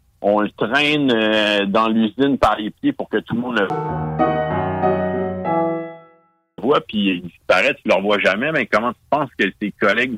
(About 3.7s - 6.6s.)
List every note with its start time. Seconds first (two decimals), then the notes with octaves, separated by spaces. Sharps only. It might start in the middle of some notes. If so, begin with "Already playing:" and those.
Already playing: D#3 F#4 A4
3.88 D#2
4.19 D#3 D#5 F#5
4.50 F#2
4.82 F#3 D#5 F#5
5.14 F#3
5.45 E3 E5 G#5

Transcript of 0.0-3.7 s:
on le traîne euh, dans l'usine par les pieds pour que tout le monde le